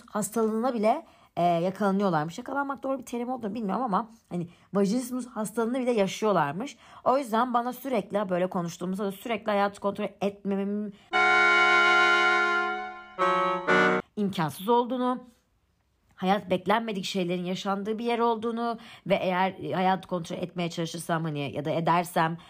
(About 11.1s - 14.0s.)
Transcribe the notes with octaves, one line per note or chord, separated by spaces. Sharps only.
G#3 F4 F#5
F3 F#3 C#5
B2 D#3 F#3 D4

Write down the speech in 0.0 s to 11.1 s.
hastalığına bile e, yakalanıyorlarmış. Yakalanmak doğru bir terim olduğunu bilmiyorum ama hani vajinismus hastalığını bile yaşıyorlarmış. O yüzden bana sürekli böyle konuştuğumuzda sürekli hayatı kontrol etmememin